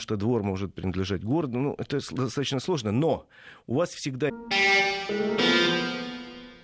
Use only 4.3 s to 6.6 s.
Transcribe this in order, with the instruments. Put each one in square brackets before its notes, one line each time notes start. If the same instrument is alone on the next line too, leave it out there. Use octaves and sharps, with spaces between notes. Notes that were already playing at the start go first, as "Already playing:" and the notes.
Already playing: [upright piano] A#3
[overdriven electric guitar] G3
[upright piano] G#3
A3
A#3
[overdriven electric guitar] F3 [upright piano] B3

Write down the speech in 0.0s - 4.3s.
что двор может принадлежать городу. Ну, это достаточно сложно, но у вас всегда